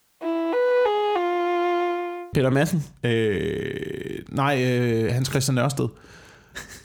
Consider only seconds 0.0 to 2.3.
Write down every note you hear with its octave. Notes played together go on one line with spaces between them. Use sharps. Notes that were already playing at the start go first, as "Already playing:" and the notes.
E4
B4
G#4
F4